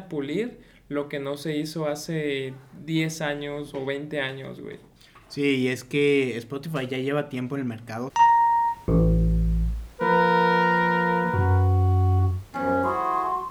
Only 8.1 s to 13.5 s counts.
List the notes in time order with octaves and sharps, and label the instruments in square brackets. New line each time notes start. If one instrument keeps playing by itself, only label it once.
[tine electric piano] A#5
A1
[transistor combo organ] F3 A#3 [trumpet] A#4 [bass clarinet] B4
[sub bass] F#2 [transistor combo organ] F#4
[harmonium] F#2 [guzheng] F3 G3 [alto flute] B3 [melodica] C#4
[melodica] A3 E4 G#4 [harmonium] F#4 [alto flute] C6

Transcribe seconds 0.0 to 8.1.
a pulir lo que no se hizo hace 10 años o 20 años, güey. Sí, y es que Spotify ya lleva tiempo en el mercado,